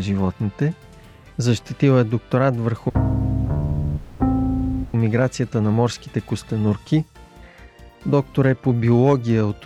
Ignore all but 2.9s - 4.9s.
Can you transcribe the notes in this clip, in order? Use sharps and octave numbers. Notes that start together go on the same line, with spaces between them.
C2 G#2 C3
F1 D2
E1 A1 C4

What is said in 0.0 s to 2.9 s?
животните. Защитил е докторат върху